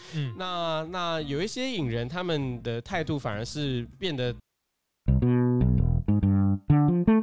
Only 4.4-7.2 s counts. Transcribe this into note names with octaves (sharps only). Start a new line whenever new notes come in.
C2
B2
B1
E1
G#2
G2
D3
F3
A3